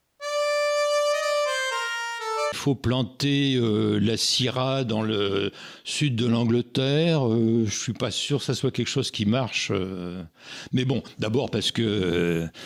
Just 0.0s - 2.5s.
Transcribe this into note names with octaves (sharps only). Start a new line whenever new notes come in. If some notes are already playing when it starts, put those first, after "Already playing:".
D5
D#5
D5
C5
A#4
A4
D5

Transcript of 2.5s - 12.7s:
faut planter euh, la syrah dans le sud de l'Angleterre, euh, je suis pas sûr que ça soit quelque chose qui marche. euh. Mais bon, d'abord parce que euh,